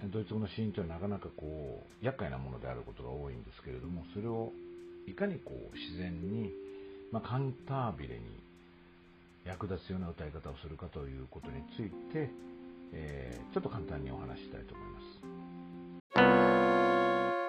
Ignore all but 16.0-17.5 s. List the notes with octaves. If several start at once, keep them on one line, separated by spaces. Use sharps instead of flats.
C2 B3 F4 C#5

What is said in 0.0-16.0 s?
ドイツ語の子音というのはなかなかこう厄介なものであることが多いんですけれどもそれをいかにこう自然に、まあ、カンタービレに役立つような歌い方をするかということについて、えー、ちょっと簡単にお話ししたいと思います。